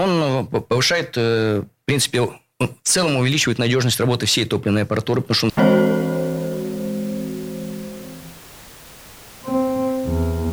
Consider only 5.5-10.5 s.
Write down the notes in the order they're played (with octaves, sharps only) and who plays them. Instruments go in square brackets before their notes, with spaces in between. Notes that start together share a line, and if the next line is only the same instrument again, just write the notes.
[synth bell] E3 G#3 C4 F#4 C5 C#5
[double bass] C4
E2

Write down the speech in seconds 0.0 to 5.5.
Он повышает, в принципе, в целом увеличивает надежность работы всей топливной аппаратуры, потому что он